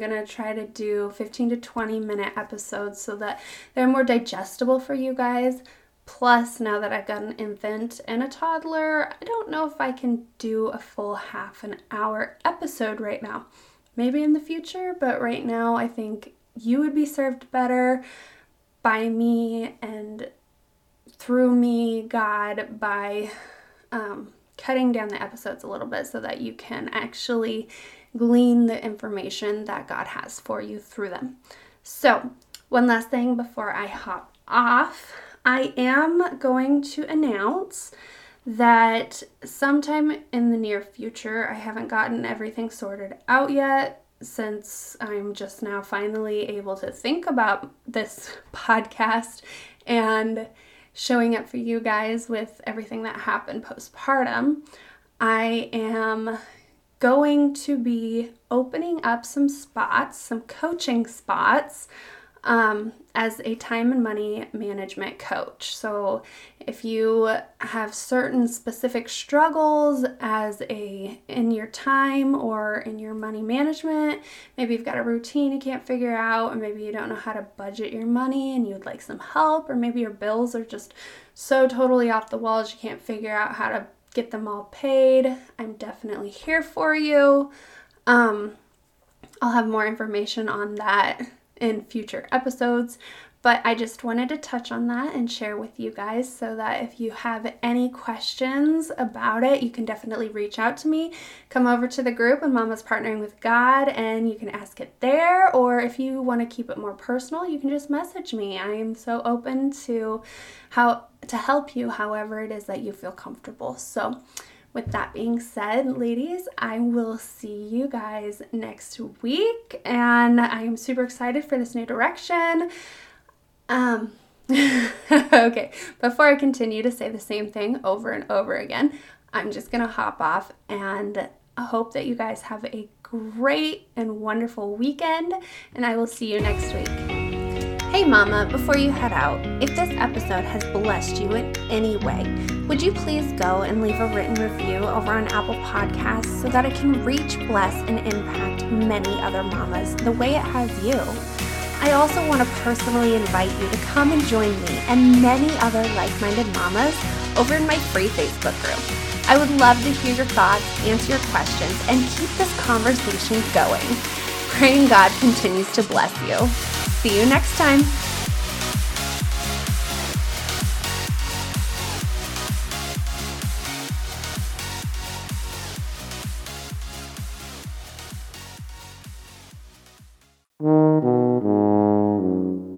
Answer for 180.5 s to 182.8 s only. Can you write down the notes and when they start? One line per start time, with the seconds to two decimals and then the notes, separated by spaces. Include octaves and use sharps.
180.62 D#3
181.02 B2
181.41 G#2
182.20 F#2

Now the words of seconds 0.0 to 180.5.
going to try to do 15 to 20 minute episodes so that they're more digestible for you guys. Plus, now that I've got an infant and a toddler, I don't know if I can do a full half an hour episode right now. Maybe in the future, but right now I think you would be served better by me and through me, God, by um, cutting down the episodes a little bit so that you can actually glean the information that God has for you through them. So, one last thing before I hop off, I am going to announce that sometime in the near future, I haven't gotten everything sorted out yet since I'm just now finally able to think about this podcast and showing up for you guys with everything that happened postpartum, I am going to be opening up some spots, some coaching spots um, as a time and money management coach. So, if you have certain specific struggles as a in your time or in your money management, maybe you've got a routine you can't figure out, or maybe you don't know how to budget your money and you'd like some help, or maybe your bills are just so totally off the walls you can't figure out how to get them all paid. I'm definitely here for you. Um, I'll have more information on that in future episodes. But I just wanted to touch on that and share with you guys so that if you have any questions about it, you can definitely reach out to me. Come over to the group and Mama's Partnering with God and you can ask it there. Or if you want to keep it more personal, you can just message me. I am so open to how to help you however it is that you feel comfortable. So with that being said, ladies, I will see you guys next week, and I'm super excited for this new direction. Um, okay, before I continue to say the same thing over and over again, I'm just gonna hop off and I hope that you guys have a great and wonderful weekend, and I will see you next week. Hey, Mama, before you head out, if this episode has blessed you in any way, would you please go and leave a written review over on Apple Podcasts so that it can reach, bless, and impact many other mamas the way it has you? I also want to personally invite you to come and join me and many other like minded mamas over in my free Facebook group. I would love to hear your thoughts, answer your questions, and keep this conversation going. Praying God continues to bless you. See you next time.